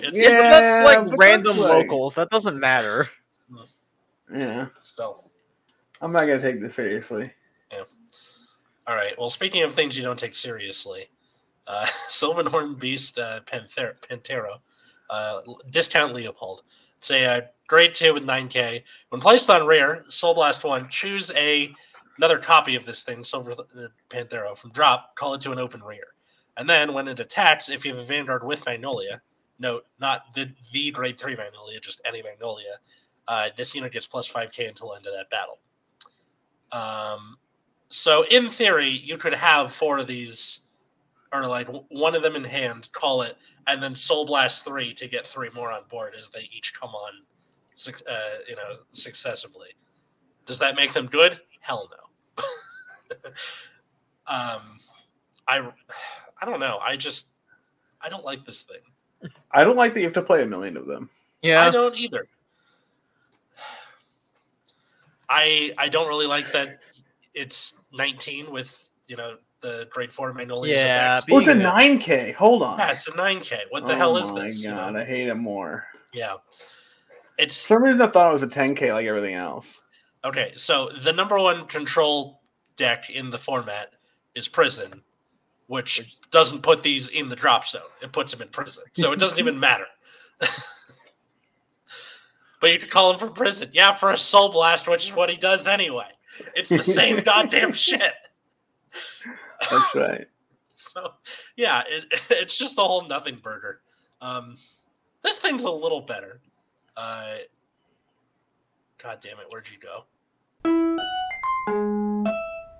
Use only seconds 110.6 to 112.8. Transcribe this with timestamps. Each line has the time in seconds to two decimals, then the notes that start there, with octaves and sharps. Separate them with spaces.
110.65 E4
110.98 F#5
111.31 C7
111.43 C6
111.67 G#3
112.26 E5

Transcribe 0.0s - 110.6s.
It's Yeah, but that's like but random that's like- locals. That doesn't matter. Yeah, still. I'm not gonna take this seriously. Yeah. All right. Well, speaking of things you don't take seriously, uh, Sylvan Horn Beast uh, Panther- Pantero Uh, discount Leopold. It's a uh, grade two with 9k. When placed on rear, Soul Blast one, choose a another copy of this thing, Silver uh, Panthero, from drop. Call it to an open rear, and then when it attacks, if you have a Vanguard with Magnolia, note not the the grade three Magnolia, just any Magnolia. Uh, this unit gets plus 5k until end of that battle. Um, so in theory, you could have four of these, or like one of them in hand, call it, and then Soul Blast three to get three more on board as they each come on, suc- uh, you know, successively. Does that make them good? Hell no. um, I, I don't know. I just, I don't like this thing. I don't like that you have to play a million of them. Yeah. I don't either. I I don't really like that it's 19 with you know the grade four Magnolia's Yeah, effects. be- Oh, it's a 9K. Hold on. Yeah, it's a 9K. What the oh hell is my this? you God, know? I hate it more. Yeah. It's For some reason, I thought it was a 10K like everything else. okay. So the number one control deck in the format is prison, which doesn't put these in the drop zone. It puts them in prison, so it doesn't even matter. but you could call him from prison, yeah, for a soul blast, which is what he does anyway. It's the same goddamn shit. That's right. So yeah, it, it's just a whole nothing burger. Um, this thing's a little better. Uh, God damn it, where'd you go?